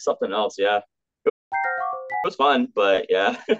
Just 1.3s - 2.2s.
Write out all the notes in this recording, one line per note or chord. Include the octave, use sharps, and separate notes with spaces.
G5 A#5 G6 C7
C5 F#5 F6 G6 A#6
F5 F#5 C#6 D6
C5
F#5 G#5 B6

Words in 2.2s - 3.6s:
was fun, but yeah.